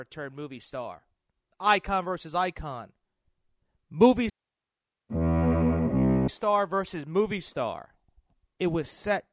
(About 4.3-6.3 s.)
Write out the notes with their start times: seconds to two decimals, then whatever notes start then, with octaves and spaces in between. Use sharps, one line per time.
5.12 E2
5.90 C2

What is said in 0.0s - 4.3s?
turned movie star. Icon versus icon. Movie